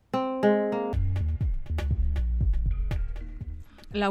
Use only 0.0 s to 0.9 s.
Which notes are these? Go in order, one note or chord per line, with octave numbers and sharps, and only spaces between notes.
C4
G#3
A#3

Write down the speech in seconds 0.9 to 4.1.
La